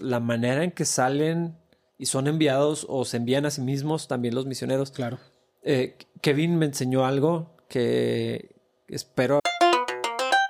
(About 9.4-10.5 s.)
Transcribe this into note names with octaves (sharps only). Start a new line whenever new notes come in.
F5
F4
B3
B2
A#3
C4
G5